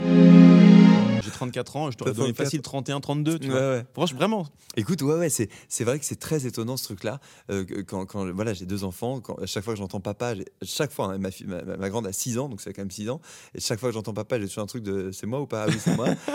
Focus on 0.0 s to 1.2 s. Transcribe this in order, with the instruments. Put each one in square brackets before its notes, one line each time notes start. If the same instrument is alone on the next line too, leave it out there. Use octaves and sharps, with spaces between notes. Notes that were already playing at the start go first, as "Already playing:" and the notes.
Already playing: [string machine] F3 G#3 C4 G#4
A#4
A#2 C#5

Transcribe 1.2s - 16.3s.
J'ai 34 ans, je t'aurais donné 34. facile 31, 32. Tu Ouais, vois. ouais. Franchement, vraiment. Écoute, ouais, ouais, c'est, c'est vrai que c'est très étonnant ce truc-là. Euh, quand, quand- voilà, j'ai deux enfants, quand, à chaque fois que j'entends papa, chaque fois, hein, ma, fille, ma, grande a 6 ans, donc c'est quand même 6 ans, et chaque fois que j'entends papa, j'ai toujours un truc de c'est moi ou pas? Ah oui, c'est moi.